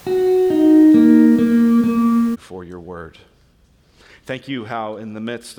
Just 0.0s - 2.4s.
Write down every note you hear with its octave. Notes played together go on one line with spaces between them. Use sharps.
F#4
D#4
A#3
A#3
A#3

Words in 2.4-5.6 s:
for your word. Thank you how, in the midst